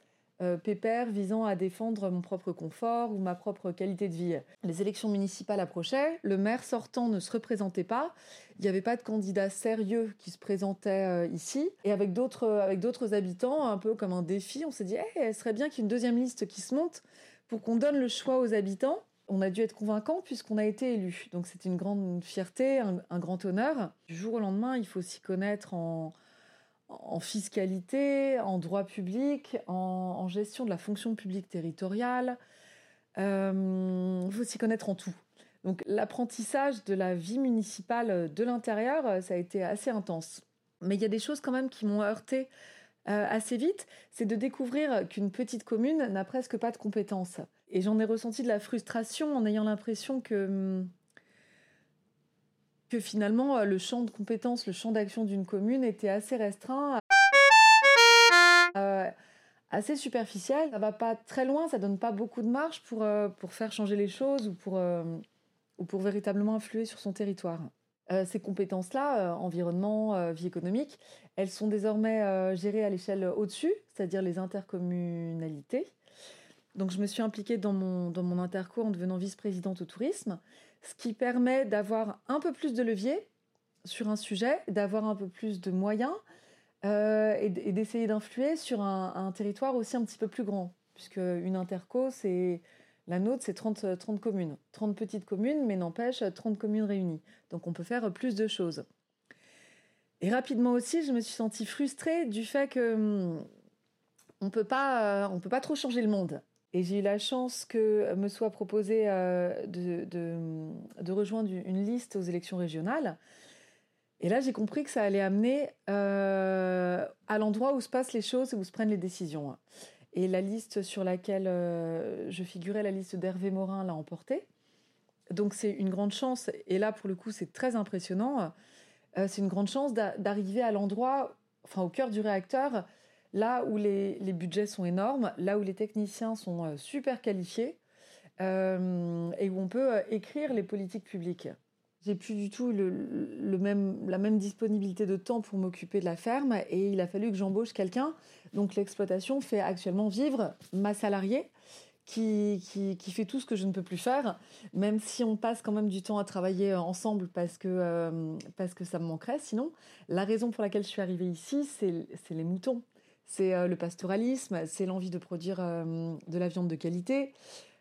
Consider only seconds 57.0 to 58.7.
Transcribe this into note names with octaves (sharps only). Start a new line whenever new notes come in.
G5
C#5
A5
C#5
A#4
F4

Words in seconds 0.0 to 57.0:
euh, euh, visant à défendre mon propre confort ou ma propre qualité de vie. Les élections municipales approchaient, le maire sortant ne se représentait pas, il n'y avait pas de candidat sérieux qui se présentait ici, et avec d'autres avec d'autres habitants, un peu comme un défi, on s'est dit, hey, eh, serait bien qu'il y ait une deuxième liste qui se monte pour qu'on donne le choix aux habitants on a dû être convaincant puisqu'on a été élu. Donc c'est une grande fierté, un, grand honneur. Du jour au lendemain, il faut s'y connaître en, fiscalité, en droit public, en, gestion de la fonction publique territoriale. Euh, il faut s'y connaître en tout. Donc l'apprentissage de la vie municipale de l'intérieur, ça a été assez intense. Mais il y a des choses quand même qui m'ont heurté euh, assez vite, c'est de découvrir qu'une petite commune n'a presque pas de compétences. Et j'en ai ressenti de la frustration en ayant l'impression que hum, que finalement euh, le champ de compétences, le champ d'action d'une commune était assez restreint,